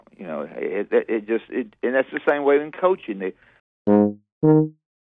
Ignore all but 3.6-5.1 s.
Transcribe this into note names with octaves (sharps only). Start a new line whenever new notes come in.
G#2
D#3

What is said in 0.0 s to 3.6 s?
You know, it, it, it just, it, and that's the same way in coaching. They,